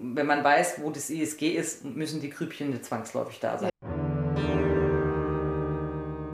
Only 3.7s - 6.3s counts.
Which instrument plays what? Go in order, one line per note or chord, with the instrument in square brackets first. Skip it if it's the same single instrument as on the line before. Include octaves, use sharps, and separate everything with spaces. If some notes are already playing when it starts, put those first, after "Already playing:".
[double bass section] E2 D3
[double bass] D2 D#3 [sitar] G3